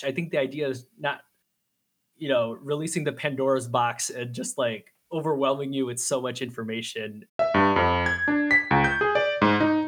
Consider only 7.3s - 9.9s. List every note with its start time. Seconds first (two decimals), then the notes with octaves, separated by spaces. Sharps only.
7.39 E5
7.54 G2
7.76 F2
8.06 G#6
8.28 D4
8.51 B6
8.71 C#2
8.84 G6
9.01 G#4
9.15 D5
9.42 G#2
9.60 D#4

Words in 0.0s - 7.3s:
I think the idea is not, you know, releasing the Pandora's box and just like overwhelming you with so much information